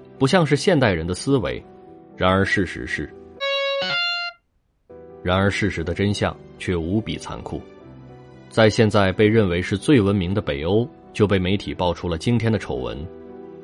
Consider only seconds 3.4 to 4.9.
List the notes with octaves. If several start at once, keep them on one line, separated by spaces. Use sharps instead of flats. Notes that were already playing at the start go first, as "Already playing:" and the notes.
Already playing: C#5
F#5
F5